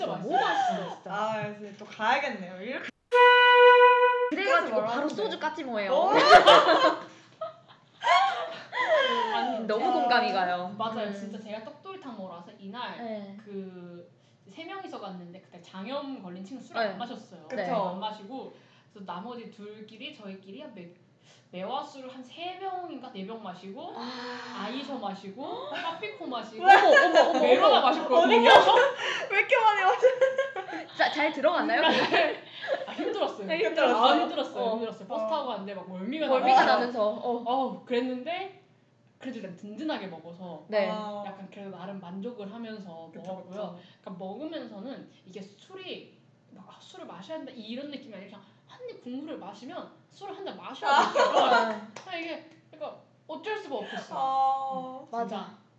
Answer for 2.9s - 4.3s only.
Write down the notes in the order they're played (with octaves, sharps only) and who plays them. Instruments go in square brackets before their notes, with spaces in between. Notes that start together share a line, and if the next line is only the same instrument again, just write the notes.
[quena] B4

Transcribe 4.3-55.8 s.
그래가지고 바로 소주 깠지 뭐예요. 어? 아니, 너무 아, 공감이 가요. 맞아요. 음. 진짜 제가 떡도리탕 먹으러 와서 이날 네. 그세 명이서 갔는데 그때 장염 걸린 친구 술 네. 안 마셨어요. 그쵸. 안 마시고 그래서 나머지 둘끼리 저희끼리 한 매, 매화술을 한세 병인가 네병 마시고 아 이셔 마시고 빠삐코 마시고 어머 어머 어머 메로나. 마셨거든요. 왜 이렇게 많이 마셔? 자, 잘 들어갔나요? 아, 힘들었어요. 힘들었어? 아, 힘들었어요. 어. 힘들었어요. 버스 어. 타고 갔는데 막 멀미가 멀미가 나면서 나면서 어. 어 그랬는데 그래도 일단 든든하게 먹어서 네. 아, 약간 그래도 나름 만족을 하면서 그쵸, 먹었고요. 그러니까 먹으면서는 이게 술이 막 아, 술을 마셔야 된다 이런 느낌이 아니라 그냥 한입 국물을 마시면 술을 한잔 마셔야겠어요. 아, 아, 이게 그러니까 어쩔 수가 없었어요. 아, 진짜 맞아.